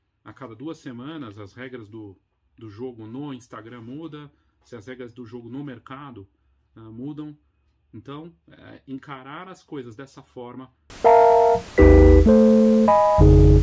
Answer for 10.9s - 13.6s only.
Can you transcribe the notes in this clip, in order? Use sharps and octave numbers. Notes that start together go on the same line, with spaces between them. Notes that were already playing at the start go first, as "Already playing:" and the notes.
A#4 E5 F5 A5 A#5
G#1 D#2 D#4 G4 B4 B6
A3 A4 C5
D#5 G#5 B5
G#1 F2 C#3 D#4 G#4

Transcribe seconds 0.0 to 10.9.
a cada duas semanas as regras do, do jogo no Instagram mudam, se as regras do jogo no mercado uh, mudam, então, é, encarar as coisas dessa forma